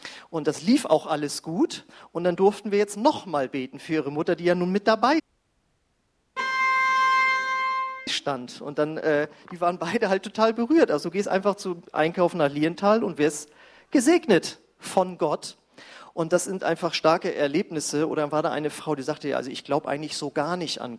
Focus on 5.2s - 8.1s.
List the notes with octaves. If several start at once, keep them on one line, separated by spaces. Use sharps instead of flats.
C5 C6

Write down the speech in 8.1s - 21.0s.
stand. Und dann, äh, die waren beide halt total berührt. Also du gehst einfach zu einkaufen nach Lienthal und wirst gesegnet von Gott. Und das sind einfach starke Erlebnisse. Oder war da eine Frau, die sagte, also ich glaube eigentlich so gar nicht an